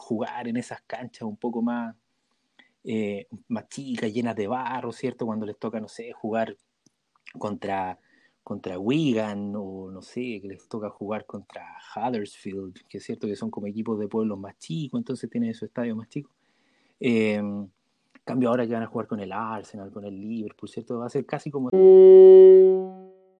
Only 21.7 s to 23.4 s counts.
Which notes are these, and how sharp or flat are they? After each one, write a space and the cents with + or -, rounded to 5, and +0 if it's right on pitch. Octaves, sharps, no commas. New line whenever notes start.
F#3 +30